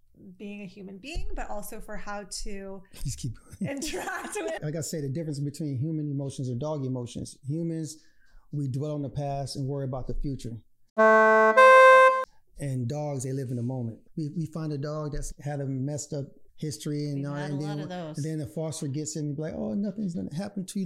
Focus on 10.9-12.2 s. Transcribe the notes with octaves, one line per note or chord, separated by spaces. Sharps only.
A3
C5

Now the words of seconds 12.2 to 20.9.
And dogs, they live in the moment. We, we find a dog that's had a messed up history and, We've all, had and then, lot of those. and then the foster gets in and be like, oh, nothing's gonna happen to you